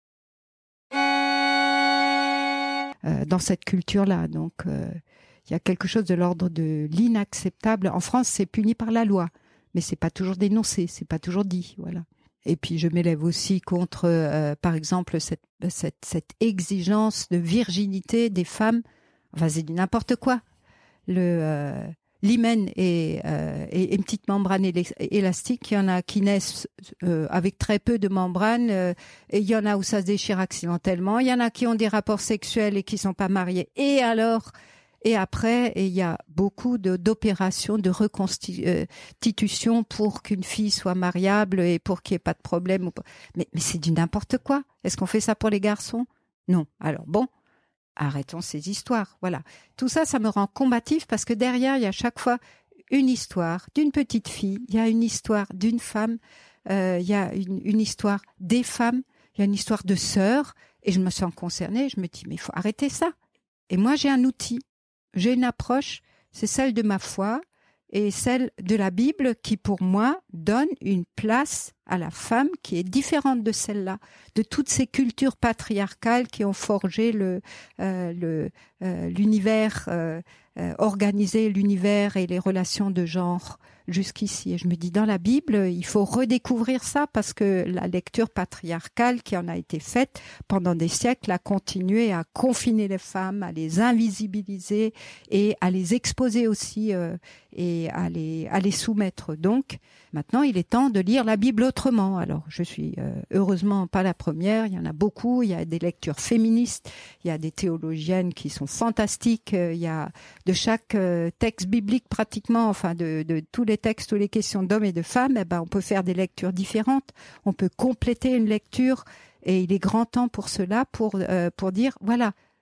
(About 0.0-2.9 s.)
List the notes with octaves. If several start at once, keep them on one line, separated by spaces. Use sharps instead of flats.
C#4 F#5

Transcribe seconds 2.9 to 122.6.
dans cette culture-là. Donc il y a quelque chose de l'ordre de l'inacceptable. En France, c'est puni par la loi, mais c'est pas toujours dénoncé, c'est pas toujours dit, voilà. Et puis je m'élève aussi contre, euh, par exemple, cette, cette, cette exigence de virginité des femmes. Enfin, c'est du n'importe quoi. Le euh, l'hymen est, euh, est, une petite membrane élastique. Il y en a qui naissent euh, avec très peu de membrane, et il y en a où ça se déchire accidentellement. Il y en a qui ont des rapports sexuels et qui sont pas mariés. Et alors, et après, il y a beaucoup d'opérations de, reconstitution pour qu'une fille soit mariable et pour qu'il n'y ait pas de problème. Mais, mais c'est du n'importe quoi. Est-ce qu'on fait ça pour les garçons? Non. Alors bon, arrêtons ces histoires. Voilà. Tout ça, ça me rend combatif parce que derrière, il y a chaque fois une histoire d'une petite fille, il y a une histoire d'une femme, euh, il y a une, une histoire des femmes, il y a une histoire de sœurs, et je me sens concernée. Je me dis mais il faut arrêter ça. Et moi, j'ai un outil j'ai une approche, c'est celle de ma foi et celle de la Bible qui, pour moi, donne une place à la femme qui est différente de celle-là, de toutes ces cultures patriarcales qui ont forgé le euh, le euh, l'univers euh, organisé, l'univers et les relations de genre jusqu'ici. Et je me dis, dans la Bible, il faut redécouvrir ça parce que la lecture patriarcale qui en a été faite pendant des siècles a continué à confiner les femmes, à les invisibiliser et à les exposer aussi euh, et à les, à les soumettre. Donc, maintenant, il est temps de lire la Bible autrement. Alors, je suis euh, heureusement pas la première. Il y en a beaucoup. Il y a des lectures féministes. Il y a des théologiennes qui sont fantastiques. Il y a de chaque euh, texte biblique pratiquement, enfin de, de tous les textes ou les questions d'hommes et de femmes, eh ben, on peut faire des lectures différentes. On peut compléter une lecture et il est grand temps pour cela, pour, euh, pour dire, voilà,